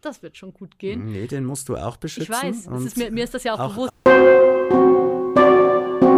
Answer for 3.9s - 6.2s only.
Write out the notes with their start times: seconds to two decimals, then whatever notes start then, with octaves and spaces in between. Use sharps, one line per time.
4.06 C4 F#4 C5
4.71 C4 F#4
5.36 C4 F#4 D5
6.02 C4 F#4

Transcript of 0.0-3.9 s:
Das wird schon gut gehen. Nee, den musst du auch beschützen. Ich weiß, Und ist mir, mir ist das ja auch, auch, bewusst.